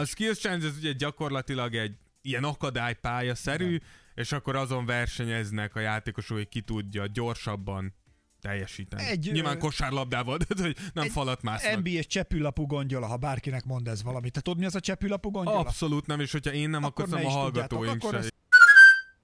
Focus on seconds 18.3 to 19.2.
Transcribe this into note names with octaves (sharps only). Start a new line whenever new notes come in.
F#6
F6
G#6
G6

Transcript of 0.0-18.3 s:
A Skills Challenge ez ugye gyakorlatilag egy ilyen akadálypálya-szerű, és akkor azon versenyeznek a játékosok, hogy ki tudja gyorsabban teljesíteni. Egy, Nyilván kosárlabdával, de hogy nem egy falat másznak. NBA csepülapú gondjola, ha bárkinek mond ez valamit. Te tudod, mi az a csepülapú gondjola? Abszolút nem, és hogyha én nem, akkor, ne akkor a is tudjátok, hallgatóink akkor se.